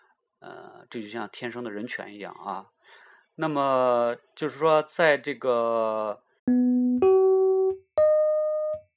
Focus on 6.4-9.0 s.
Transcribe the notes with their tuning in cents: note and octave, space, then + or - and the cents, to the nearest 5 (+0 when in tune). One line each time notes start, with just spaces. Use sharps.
B3 +10
F#4 +45
D#5 -25